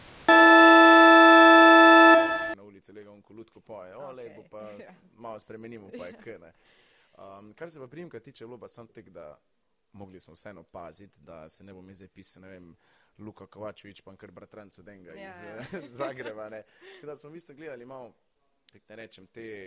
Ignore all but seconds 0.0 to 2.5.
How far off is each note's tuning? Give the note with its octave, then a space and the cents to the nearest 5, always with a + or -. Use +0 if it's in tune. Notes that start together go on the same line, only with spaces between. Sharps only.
E4 +0 A5 -15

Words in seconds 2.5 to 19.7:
na ulici, lega onko Lutko poje, o, okay. le bo pa ja. malo spremenimo, pa je k, ne. Um, kar se pa primka tiče, bilo pa sam tek, da mogli smo vseeno paziti, da se ne bom zdaj pisal, ne vem, Luka Kovačevič, pa kar bratrancu Denga ja, iz ja. Zagreba, ne. Da smo v bistvu gledali malo ne rečem, te